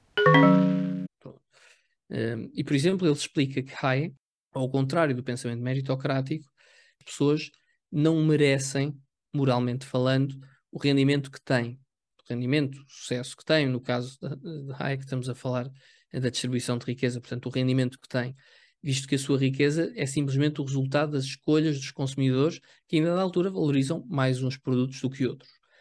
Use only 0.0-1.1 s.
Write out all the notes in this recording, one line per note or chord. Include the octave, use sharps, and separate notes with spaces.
G#4
D#3
C#4
F#3